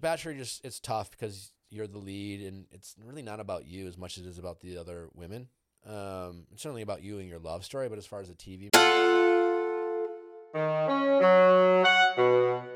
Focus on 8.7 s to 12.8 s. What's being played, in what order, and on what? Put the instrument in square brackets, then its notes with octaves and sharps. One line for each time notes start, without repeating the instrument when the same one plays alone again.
[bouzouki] F4 A4 F#5
[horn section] D#3
C#4
F#3
F#5
B2